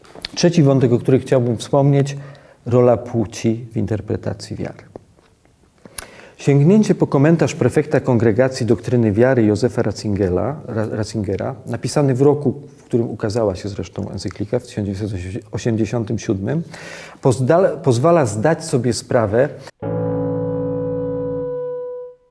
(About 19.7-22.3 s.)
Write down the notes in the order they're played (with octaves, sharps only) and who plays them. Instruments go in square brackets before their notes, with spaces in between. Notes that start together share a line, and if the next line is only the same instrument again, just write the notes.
[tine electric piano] A1 D3 C#4 [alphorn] B4